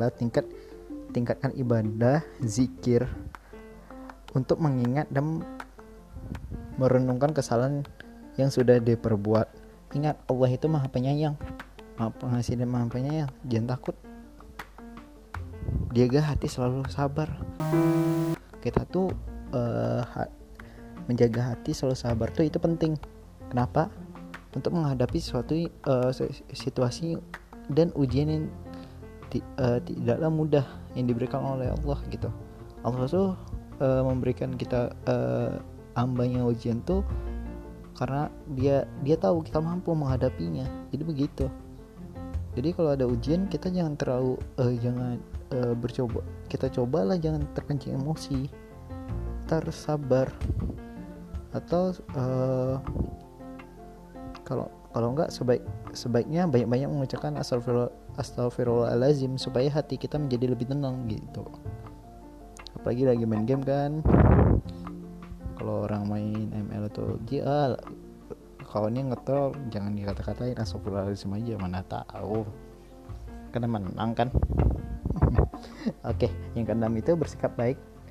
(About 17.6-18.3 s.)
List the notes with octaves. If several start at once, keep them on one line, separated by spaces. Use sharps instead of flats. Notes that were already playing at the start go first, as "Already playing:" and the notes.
Already playing: D#3 D#4
E3 E4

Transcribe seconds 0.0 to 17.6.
tingkat tingkatkan ibadah, zikir untuk mengingat dan merenungkan kesalahan yang sudah diperbuat. Ingat Allah itu Maha Penyayang, Maha Pengasih dan Maha Penyayang. Jangan takut jaga hati selalu sabar.